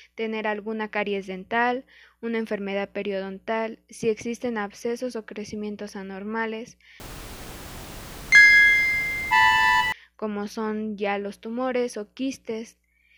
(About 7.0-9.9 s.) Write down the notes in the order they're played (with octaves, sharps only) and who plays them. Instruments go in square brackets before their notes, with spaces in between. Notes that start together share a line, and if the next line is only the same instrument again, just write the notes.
[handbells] G#6 C7
[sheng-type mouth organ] A5 B5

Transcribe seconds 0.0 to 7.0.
tener alguna caries dental, una enfermedad periodontal, si existen abscesos o crecimientos anormales,